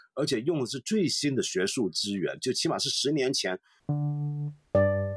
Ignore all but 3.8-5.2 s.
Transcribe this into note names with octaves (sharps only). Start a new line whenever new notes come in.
D3
G2 D5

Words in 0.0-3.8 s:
而且用的是最新的学术资源，就起码是十年前。